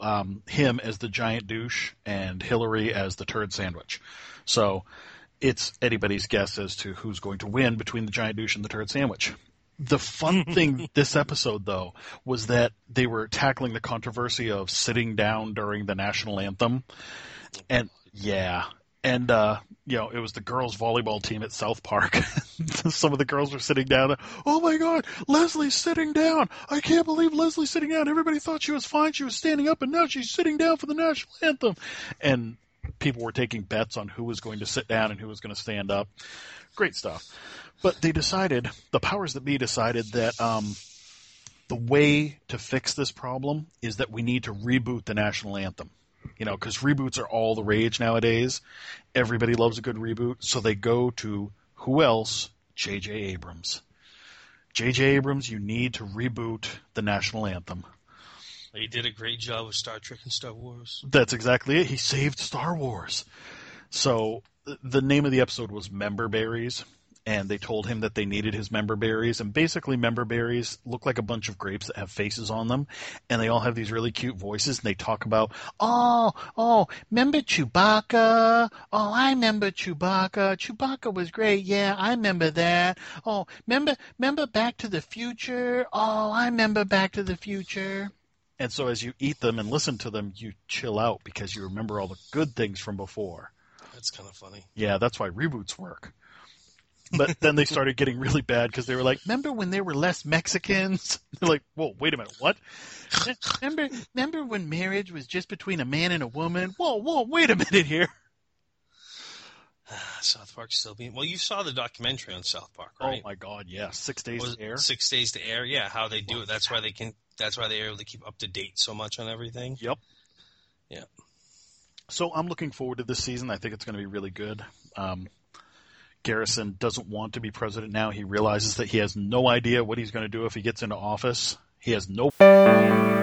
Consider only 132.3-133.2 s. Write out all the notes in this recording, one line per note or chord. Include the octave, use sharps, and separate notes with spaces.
G3 D5
A2
A2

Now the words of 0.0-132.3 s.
um, him as the giant douche and Hillary as the turd sandwich. So it's anybody's guess as to who's going to win between the giant douche and the turd sandwich. The fun thing this episode, though, was that they were tackling the controversy of sitting down during the national anthem, and yeah, and uh, you know, it was the girls' volleyball team at South Park. Some of the girls were sitting down. Oh my God, Leslie's sitting down! I can't believe Leslie's sitting down. Everybody thought she was fine. She was standing up, and now she's sitting down for the national anthem. And people were taking bets on who was going to sit down and who was going to stand up. Great stuff. But they decided, the powers that be decided that um, the way to fix this problem is that we need to reboot the national anthem. You know, because reboots are all the rage nowadays. Everybody loves a good reboot, so they go to who else? J.J. Abrams. J.J. Abrams, you need to reboot the national anthem. He did a great job with Star Trek and Star Wars. That's exactly it. He saved Star Wars. So the name of the episode was Member Berries, and they told him that they needed his member berries. And basically, member berries look like a bunch of grapes that have faces on them, and they all have these really cute voices. And they talk about, oh, oh, remember Chewbacca? Oh, I remember Chewbacca. Chewbacca was great. Yeah, I remember that. Oh, remember, remember Back to the Future? Oh, I remember Back to the Future. And so as you eat them and listen to them, you chill out because you remember all the good things from before. That's kind of funny. Yeah, that's why reboots work. But then they started getting really bad because they were like, "Remember when there were less Mexicans?" They're like, "Whoa, wait a minute, what? Remember, remember when marriage was just between a man and a woman? Whoa, whoa, wait a minute here." South Park still being well. You saw the documentary on South Park, right? Oh my God, yeah, six days Was to air. Six days to air. Yeah, how they do it. That's why they can. That's why they're able to keep up to date so much on everything. Yep. Yeah. So I'm looking forward to this season. I think it's going to be really good. Um, Garrison doesn't want to be president now. He realizes that he has no idea what he's going to do if he gets into office. He has no